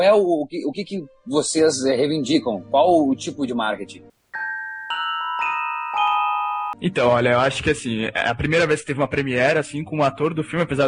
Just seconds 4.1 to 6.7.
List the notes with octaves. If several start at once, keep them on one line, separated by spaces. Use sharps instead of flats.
A5 G6 G#6 A#6
A#5 E6 F#6 F7 F#7
B5
A#5 D#6 A#6 D#7 E7
G#5 A5 B5 D#6 D#7 G7
E7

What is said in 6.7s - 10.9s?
Então, olha, eu acho que assim, é a primeira vez que teve uma premiere, assim, com o ator do filme, apesar